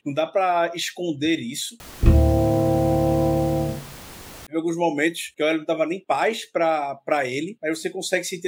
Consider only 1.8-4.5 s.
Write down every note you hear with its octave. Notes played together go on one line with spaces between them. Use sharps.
D2 A2 A#3 C4 E4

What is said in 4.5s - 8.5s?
Em alguns momentos que OL não tava nem paz para ele, mas você consegue sentir